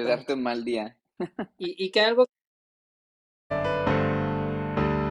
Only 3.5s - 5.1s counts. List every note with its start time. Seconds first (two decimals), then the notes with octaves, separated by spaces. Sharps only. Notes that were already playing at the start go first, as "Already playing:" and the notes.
Already playing: G1 F#2 D3 D5 E5
3.64 B4
3.86 G1 G2 D3 A3 C5
4.77 D2 D3 G3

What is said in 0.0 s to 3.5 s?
darte un mal día. Y, y que algo,